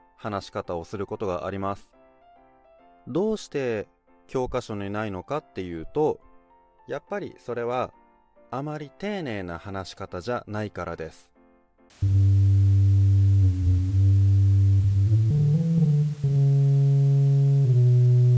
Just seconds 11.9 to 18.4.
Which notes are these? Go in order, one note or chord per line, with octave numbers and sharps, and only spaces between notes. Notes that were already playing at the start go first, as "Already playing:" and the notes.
G2
F#2
F#2
G2
G2
A2
D3
E3
D3
C#3
B2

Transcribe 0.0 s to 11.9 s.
話し方をすることがあります。どうして教科書にないのかっていうと、やっぱりそれはあまり丁寧な話し方じゃないからです。